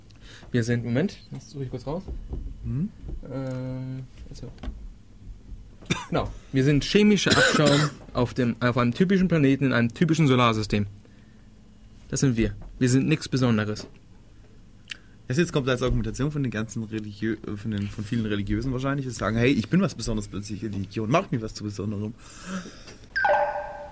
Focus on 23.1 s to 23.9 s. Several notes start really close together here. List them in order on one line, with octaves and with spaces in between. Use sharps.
G6 F#6 G5 D5 G#5